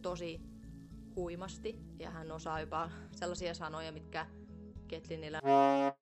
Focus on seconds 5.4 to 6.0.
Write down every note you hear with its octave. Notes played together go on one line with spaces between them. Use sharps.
C#3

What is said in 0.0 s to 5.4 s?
tosi huimasti ja hän osaa jopa sellaisia sanoja, mitkä Ketlinillä